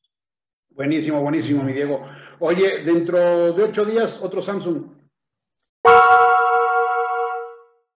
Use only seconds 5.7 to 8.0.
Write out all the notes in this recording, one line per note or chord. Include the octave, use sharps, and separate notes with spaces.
A#4 F#5 B5 C#6 E6 F6